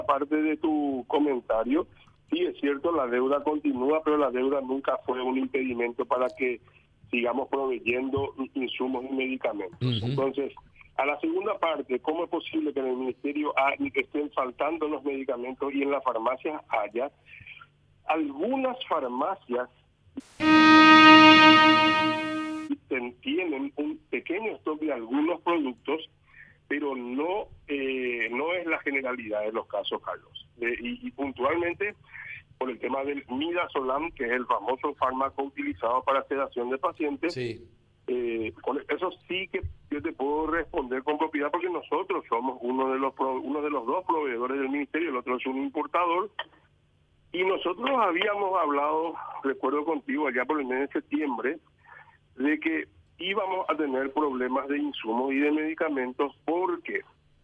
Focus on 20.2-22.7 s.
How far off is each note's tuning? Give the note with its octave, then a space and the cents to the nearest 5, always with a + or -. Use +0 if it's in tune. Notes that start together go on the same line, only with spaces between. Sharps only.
D#4 +5